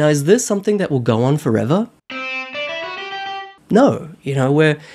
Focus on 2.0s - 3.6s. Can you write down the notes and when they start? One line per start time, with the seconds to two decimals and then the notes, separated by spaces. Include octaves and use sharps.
2.11 C4
2.55 D4
2.69 E4
2.83 F#4
2.98 G4
3.12 G4
3.26 G4